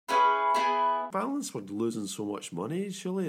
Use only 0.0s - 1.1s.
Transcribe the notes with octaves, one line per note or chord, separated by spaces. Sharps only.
C#4 E4 G#4 B4
B3 E4 G#4